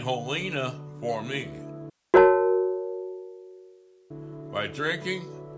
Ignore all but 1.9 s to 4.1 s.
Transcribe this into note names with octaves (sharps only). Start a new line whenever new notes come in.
F#4 A#4 C#5 A5